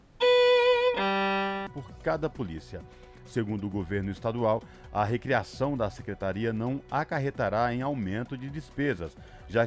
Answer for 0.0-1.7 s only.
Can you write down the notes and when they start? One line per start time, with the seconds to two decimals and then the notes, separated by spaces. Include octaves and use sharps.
0.20 B4
0.98 G3